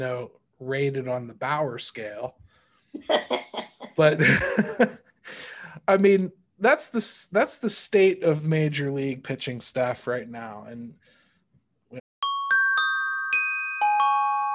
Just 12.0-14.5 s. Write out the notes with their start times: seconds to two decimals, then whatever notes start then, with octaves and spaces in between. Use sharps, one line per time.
12.23 C#6
12.51 G6
12.78 D#6
13.33 D#7
13.81 G#5
14.00 C#6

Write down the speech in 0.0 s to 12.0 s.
know, rated on the Bauer scale. but I mean, that's the that's the state of major league pitching staff right now, and we